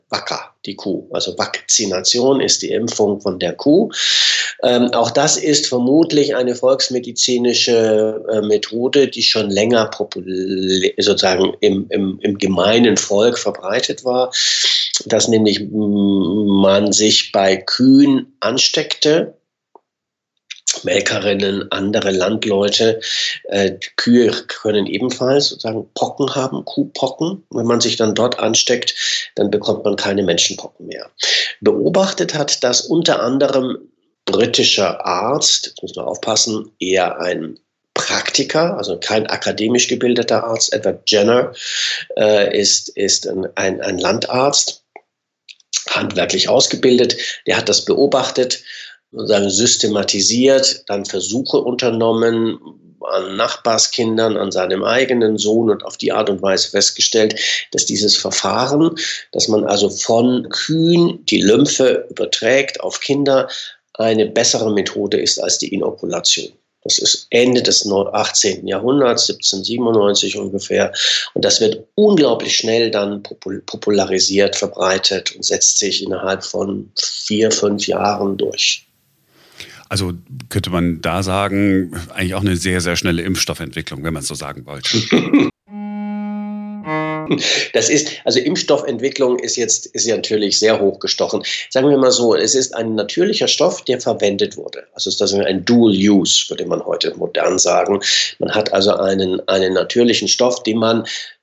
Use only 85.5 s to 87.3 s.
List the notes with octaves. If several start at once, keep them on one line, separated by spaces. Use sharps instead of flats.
G#3
D#3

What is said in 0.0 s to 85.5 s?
Wacker, die Kuh. Also Vakzination ist die Impfung von der Kuh. Ähm, auch das ist vermutlich eine volksmedizinische äh, Methode, die schon länger sozusagen im, im, im gemeinen Volk verbreitet war, dass nämlich man sich bei Kühen ansteckte Melkerinnen, andere Landleute. Äh, Kühe können ebenfalls sozusagen Pocken haben, Kuhpocken. Wenn man sich dann dort ansteckt, dann bekommt man keine Menschenpocken mehr. Beobachtet hat das unter anderem britischer Arzt, jetzt muss man aufpassen, eher ein Praktiker, also kein akademisch gebildeter Arzt. Edward Jenner äh, ist, ist ein, ein, ein Landarzt, handwerklich ausgebildet. Der hat das beobachtet sozusagen systematisiert, dann Versuche unternommen an Nachbarskindern, an seinem eigenen Sohn und auf die Art und Weise festgestellt, dass dieses Verfahren, dass man also von Kühen die Lymphe überträgt auf Kinder, eine bessere Methode ist als die Inokulation. Das ist Ende des 18. Jahrhunderts, 1797 ungefähr. Und das wird unglaublich schnell dann popularisiert, verbreitet und setzt sich innerhalb von vier, fünf Jahren durch. Also könnte man da sagen, eigentlich auch eine sehr, sehr schnelle Impfstoffentwicklung, wenn man es so sagen wollte.